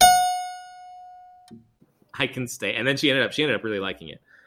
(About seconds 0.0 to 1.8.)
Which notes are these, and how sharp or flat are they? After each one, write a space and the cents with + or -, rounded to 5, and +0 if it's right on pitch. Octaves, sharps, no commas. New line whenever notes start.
F#5 -30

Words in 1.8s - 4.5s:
I can stay. And then she ended up she ended up really liking it.